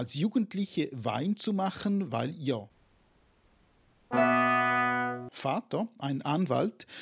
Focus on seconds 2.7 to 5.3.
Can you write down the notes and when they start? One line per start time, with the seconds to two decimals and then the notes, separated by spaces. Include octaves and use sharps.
4.12 B2 B3 D5 E5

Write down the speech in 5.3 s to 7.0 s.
Vater, ein Anwalt,